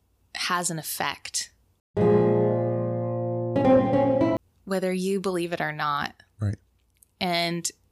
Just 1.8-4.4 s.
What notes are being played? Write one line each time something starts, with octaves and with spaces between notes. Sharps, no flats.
A#2 F3 G#3
C#4
C4
C#4
E4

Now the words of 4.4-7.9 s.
whether you believe it or not. Right. And